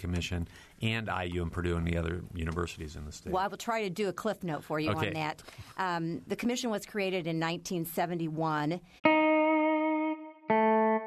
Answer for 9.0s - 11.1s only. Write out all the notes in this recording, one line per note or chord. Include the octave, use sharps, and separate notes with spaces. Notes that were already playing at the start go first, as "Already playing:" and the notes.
D#4
A3